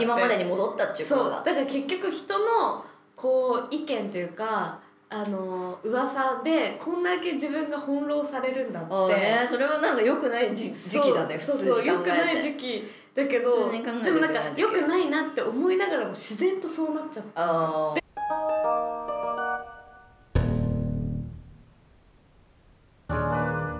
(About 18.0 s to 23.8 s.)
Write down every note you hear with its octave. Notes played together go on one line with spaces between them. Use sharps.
G#5
D#4
A5
A#3
D5
A#3
F#5
D#1 F2
D#2 A#2 D#3 G#3 C#4 D4
A#3 D4 B4